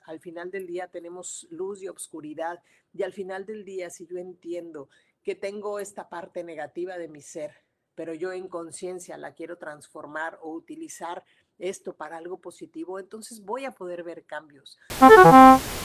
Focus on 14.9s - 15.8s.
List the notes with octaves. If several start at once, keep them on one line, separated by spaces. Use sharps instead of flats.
C4
A4
F#4
E3
C4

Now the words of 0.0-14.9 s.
Al final del día tenemos luz y obscuridad y al final del día si yo entiendo que tengo esta parte negativa de mi ser, pero yo en conciencia la quiero transformar o utilizar esto para algo positivo, entonces voy a poder ver cambios.